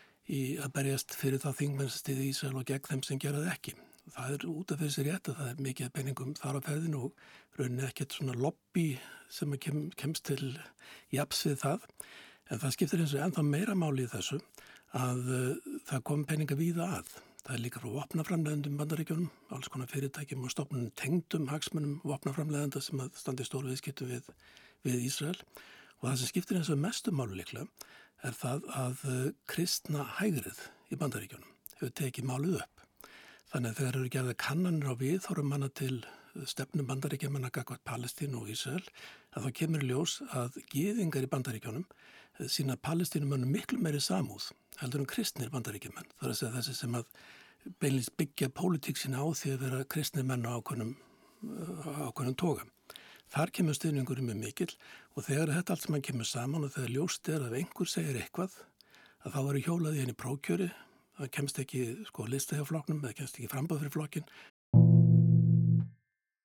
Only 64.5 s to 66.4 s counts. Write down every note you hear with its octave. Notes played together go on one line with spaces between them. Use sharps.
A#2 E3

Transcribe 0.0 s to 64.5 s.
í að berjast fyrir það þingmennsstiði í Ísrael og gegn þeim sem geraði ekki. Það er út af sér rétt að það er mikið penningum þar á ferðinu og rauninni ekkert svona lobby sem kem, kemst til japs við það. En það skiptir eins og ennþá meira máli í þessu að uh, það kom penninga víða að. Það er líka frá vopnaframleðendum bandaríkjónum, alls konar fyrirtækjum og stopnum tengdum hagsmunum vopnaframleðenda sem að standi stóru viðskiptu við, við Ísrael og það sem skiptir eins og mestu máli líklega er það að uh, kristna hægrið í bandaríkjónum hefur tekið málið upp Þannig að þegar eru gerða kannanir á við þá eru manna til stefnum bandaríkjaman að gagvað Palestínu og Ísrael að þá kemur ljós að geðingar í bandaríkjónum eh, sína Palestínumönnum miklu meiri samúð heldur um kristnir bandaríkjaman. Það er að segja þessi sem að beinlist byggja pólitíksina á því að vera kristnir menn á ákvönum, tóga. Þar kemur stuðningurum með mikil og þegar þetta allt sem hann kemur saman og þegar ljóst er að einhver segir eitthvað að þá eru hjólaði henni prókjöri það kemst ekki sko listahjáfloknum, það kemst ekki frambáð fyrir flokkin